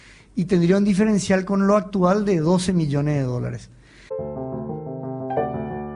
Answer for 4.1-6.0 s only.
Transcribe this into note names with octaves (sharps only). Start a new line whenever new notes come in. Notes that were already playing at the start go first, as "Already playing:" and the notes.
Already playing: A4 C5
D2
C3
D2
D#3
C3
C3
C3
G5
D2 D5 F#5
D2
D2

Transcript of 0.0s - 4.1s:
y tendría un diferencial con lo actual de 12 millones de dólares.